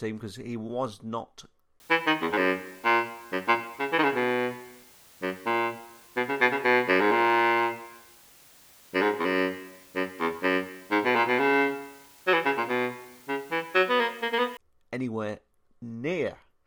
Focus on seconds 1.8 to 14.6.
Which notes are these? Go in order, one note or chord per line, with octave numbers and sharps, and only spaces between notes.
E3
D#3
E2
G#2
F#2
A#2
F#2
A#2
C#3
E3
D#3
C#3
B2
F#2
A#2
B2
C#3
B2
C#3
B2
F#2
G#2
A#2
F#2
G#2
E2
F#2
F#2
E2
F#2
G#2
B2
A#2
B2
C#3
F#3
E3
C#3
A#2
B2
C#3
E3
F#3
B3
A#3
A#3
A#3
B3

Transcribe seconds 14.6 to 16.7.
anywhere near.